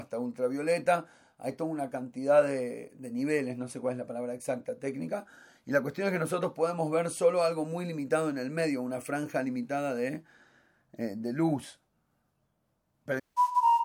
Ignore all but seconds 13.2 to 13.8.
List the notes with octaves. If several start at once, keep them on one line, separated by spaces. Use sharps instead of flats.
B5
B5
A#5